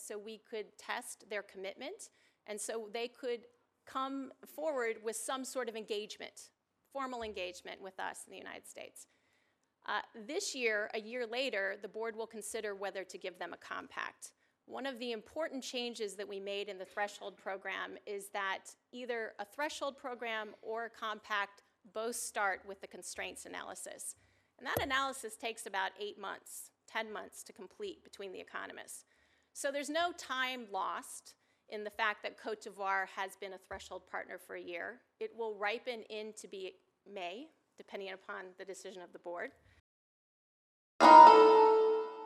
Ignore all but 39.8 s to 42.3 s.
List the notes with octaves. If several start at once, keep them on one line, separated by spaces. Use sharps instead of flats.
D#4 A#4 B4 F5
A4